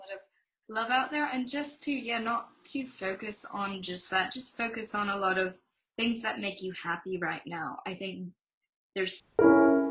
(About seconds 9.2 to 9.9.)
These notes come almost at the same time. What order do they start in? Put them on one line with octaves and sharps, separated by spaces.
A#4 E4 C#4